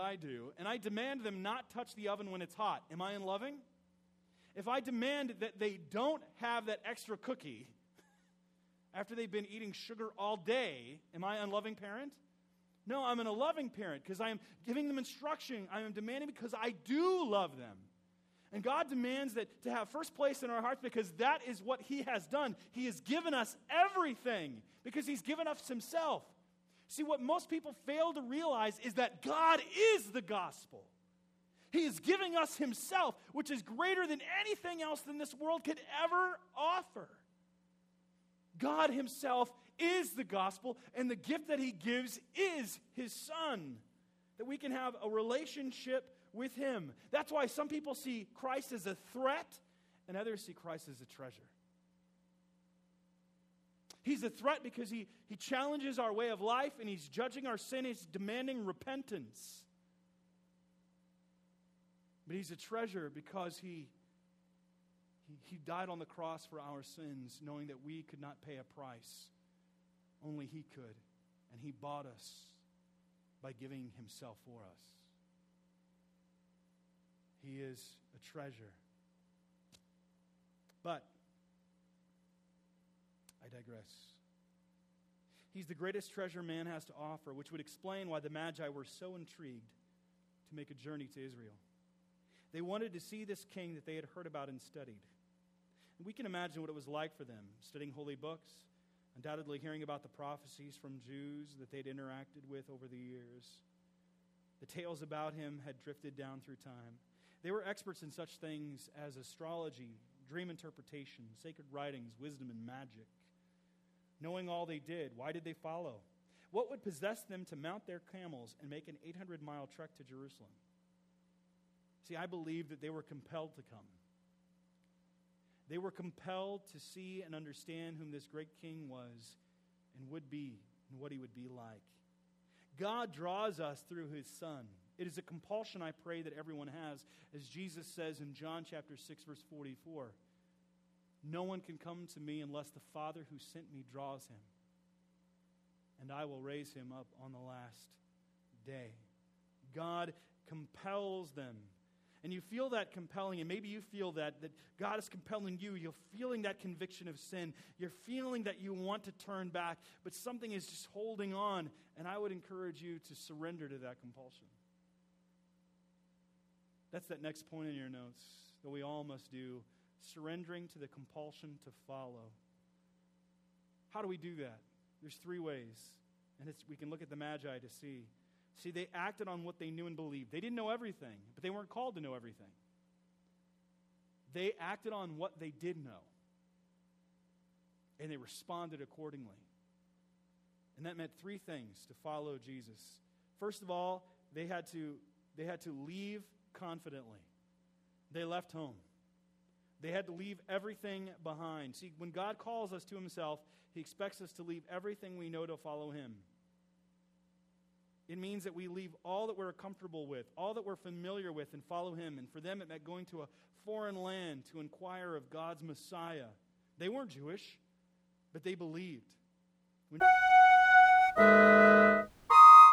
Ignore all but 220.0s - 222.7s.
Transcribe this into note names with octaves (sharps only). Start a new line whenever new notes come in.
F#5
D#2 G#3 A4 B4 D#5 E5
A#5 C6 C#6 D#6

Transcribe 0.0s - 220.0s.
I do, and I demand them not touch the oven when it's hot, am I unloving? If I demand that they don't have that extra cookie after they've been eating sugar all day, am I unloving parent? No, I'm an loving parent because I am giving them instruction. I am demanding because I do love them. And God demands that to have first place in our hearts because that is what He has done. He has given us everything because He's given us Himself. See, what most people fail to realize is that God is the gospel. He is giving us Himself, which is greater than anything else than this world could ever offer. God Himself is the gospel, and the gift that He gives is His Son. That we can have a relationship with Him. That's why some people see Christ as a threat and others see Christ as a treasure. He's a threat because he, he challenges our way of life and he's judging our sin. He's demanding repentance. But he's a treasure because he, he, he died on the cross for our sins, knowing that we could not pay a price. Only he could. And he bought us by giving himself for us. He is a treasure. But I digress. He's the greatest treasure man has to offer, which would explain why the Magi were so intrigued to make a journey to Israel. They wanted to see this king that they had heard about and studied. And we can imagine what it was like for them studying holy books, undoubtedly hearing about the prophecies from Jews that they'd interacted with over the years. The tales about him had drifted down through time. They were experts in such things as astrology, dream interpretation, sacred writings, wisdom, and magic. Knowing all they did, why did they follow? What would possess them to mount their camels and make an 800 mile trek to Jerusalem? See, I believe that they were compelled to come. They were compelled to see and understand whom this great king was and would be and what he would be like. God draws us through his Son. It is a compulsion, I pray, that everyone has, as Jesus says in John chapter 6, verse 44. No one can come to me unless the Father who sent me draws him, and I will raise him up on the last day. God compels them and you feel that compelling, and maybe you feel that, that God is compelling you. You're feeling that conviction of sin. You're feeling that you want to turn back, but something is just holding on. And I would encourage you to surrender to that compulsion. That's that next point in your notes that we all must do surrendering to the compulsion to follow. How do we do that? There's three ways. And we can look at the Magi to see. See, they acted on what they knew and believed. They didn't know everything, but they weren't called to know everything. They acted on what they did know, and they responded accordingly. And that meant three things to follow Jesus. First of all, they had to, they had to leave confidently. They left home. They had to leave everything behind. See, when God calls us to Himself, He expects us to leave everything we know to follow Him. It means that we leave all that we're comfortable with, all that we're familiar with, and follow Him. And for them, it meant going to a foreign land to inquire of God's Messiah. They weren't Jewish, but they believed. When